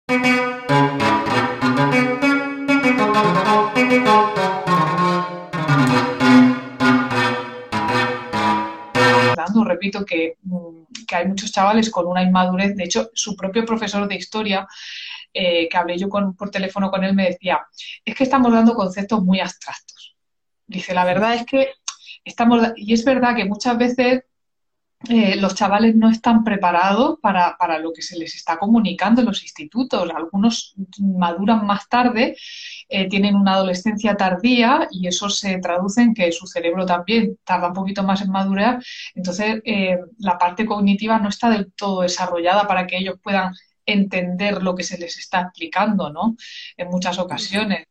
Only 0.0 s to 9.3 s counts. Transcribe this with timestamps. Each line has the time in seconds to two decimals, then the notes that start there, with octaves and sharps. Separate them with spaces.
0.09 B3
0.24 B3
0.69 C#3
1.00 G#2
1.26 G#2
1.30 A#2
1.61 B2
1.77 C#3
1.92 B3
2.22 C#4
2.68 C#4
2.83 B3
2.98 G#3
3.14 G#3
3.24 F3
3.35 F#3
3.45 G#3
3.75 B3
3.90 B3
4.05 G#3
4.36 F#3
4.67 F3
4.76 D#3
4.87 F3
4.98 F3
5.53 F3
5.58 D#3
5.68 C#3
5.78 B2
5.89 A#2
6.20 B2
6.80 B2
7.11 A#2
7.72 G#2
7.88 A#2
8.33 G#2
8.95 A#2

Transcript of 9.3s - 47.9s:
dando. Repito que, mm, que hay muchos chavales con una inmadurez. De hecho, su propio profesor de historia, eh, que hablé yo con, por teléfono con él, me decía, es que estamos dando conceptos muy abstractos. Dice, la verdad es que estamos, y es verdad que muchas veces eh, los chavales no están preparados para, para, lo que se les está comunicando en los institutos. Algunos maduran más tarde, eh, tienen una adolescencia tardía y eso se traduce en que su cerebro también tarda un poquito más en madurar. Entonces, eh, la parte cognitiva no está del todo desarrollada para que ellos puedan entender lo que se les está explicando, ¿no? En muchas ocasiones.